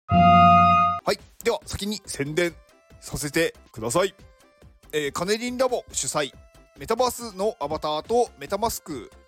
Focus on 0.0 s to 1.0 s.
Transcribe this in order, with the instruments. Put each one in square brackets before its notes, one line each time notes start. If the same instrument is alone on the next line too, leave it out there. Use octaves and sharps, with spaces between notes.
[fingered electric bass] F#2 F3 A#3 [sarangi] F5 [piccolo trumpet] D#6